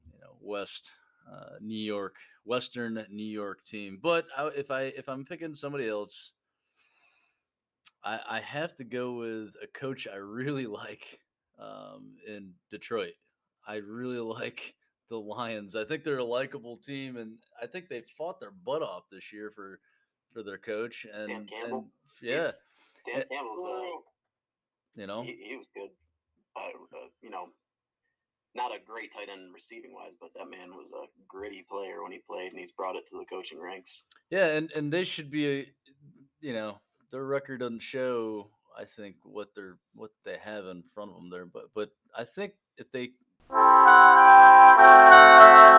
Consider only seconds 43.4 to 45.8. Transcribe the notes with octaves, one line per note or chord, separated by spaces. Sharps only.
C4 E4 G4 A4
F#5
G5
A3 C4 F#4 G5
F#5
E5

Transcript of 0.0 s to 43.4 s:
you know West uh, New York Western New York team. But I, if I if I'm picking somebody else, I, I have to go with a coach I really like um, in Detroit. I really like the Lions. I think they're a likable team, and I think they fought their butt off this year for for their coach. And, Campbell? and yeah, He's- Dan Eh, Campbell's uh, you know, he, he was good. Uh, uh, you know, not a great tight end receiving wise, but that man was a gritty player when he played, and he's brought it to the coaching ranks. Yeah, and and they should be a, you know, their record doesn't show. I think what they're what they have in front of them there, but but I think if they